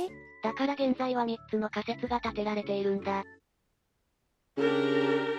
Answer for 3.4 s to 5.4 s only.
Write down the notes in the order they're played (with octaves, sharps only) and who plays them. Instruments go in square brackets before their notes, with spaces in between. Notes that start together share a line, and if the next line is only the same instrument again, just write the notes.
[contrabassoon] C#3 [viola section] D4 G4 A#4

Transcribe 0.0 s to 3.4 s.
え だから現在は3つの仮説が立てられているんだ。